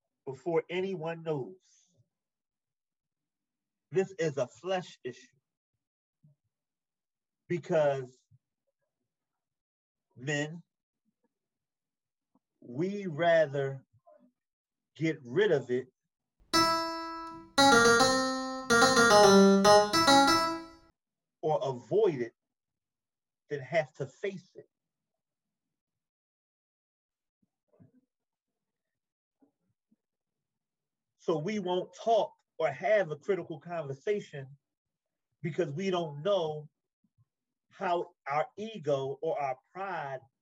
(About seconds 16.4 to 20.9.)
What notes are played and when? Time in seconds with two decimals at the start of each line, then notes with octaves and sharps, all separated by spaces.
16.54 E4
17.58 C#4
17.72 A#3
17.85 A#3
18.00 C4
18.70 A#3
18.82 C4
18.97 A#3
19.10 G#3
19.23 G3
19.65 G#3
19.94 E4
20.07 C#4
20.28 E4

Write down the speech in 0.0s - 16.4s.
before anyone knows. This is a flesh issue because men, we rather get rid of it